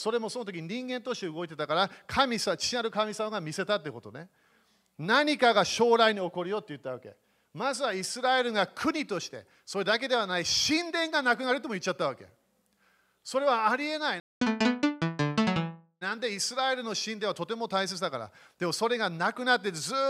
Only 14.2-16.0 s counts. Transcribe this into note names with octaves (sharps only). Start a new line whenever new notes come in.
B3
A3
A3
B3
D4
E3
D3
A3
F#3
E3